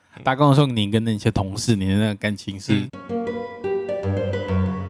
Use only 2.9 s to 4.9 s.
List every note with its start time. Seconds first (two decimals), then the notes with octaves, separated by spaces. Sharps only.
2.93 C#4
3.09 A#3
3.27 B4
3.64 G4
3.89 D5
4.03 G2
4.17 C5
4.33 B4
4.48 F#2
4.66 C#3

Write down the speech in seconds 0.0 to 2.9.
打工的时候，你跟那些同事，你的那个感情是嗯。